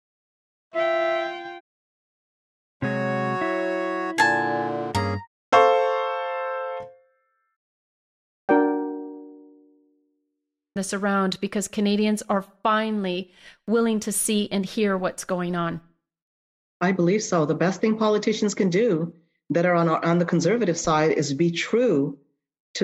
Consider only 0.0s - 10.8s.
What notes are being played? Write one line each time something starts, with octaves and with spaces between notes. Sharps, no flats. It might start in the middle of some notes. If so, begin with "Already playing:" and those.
F4 E5 G5
C3 F#3 G#3 F#4 C#5
E4
A#2 D3 G#5 A5
G2 A#3 C#4 G#4 A#5
A4 C5 F5 C#6
D4 F#4 A#4 D5 G5